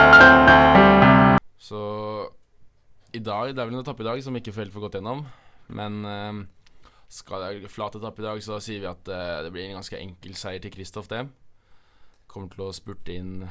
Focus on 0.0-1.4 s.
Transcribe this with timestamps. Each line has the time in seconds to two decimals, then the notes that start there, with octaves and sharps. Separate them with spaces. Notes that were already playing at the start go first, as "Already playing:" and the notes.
Already playing: D2 C4 F6
0.13 F6
0.20 C4 G6
0.47 D2 G6
0.75 G3
1.02 C3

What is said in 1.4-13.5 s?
Så i dag, det er vel en etappe i dag som ikke helt får gått gjennom. Men eh, skal det flat etappe i dag, så sier vi at eh, det blir en ganske enkel seier til Kristoff, det. Kommer til å spurte inn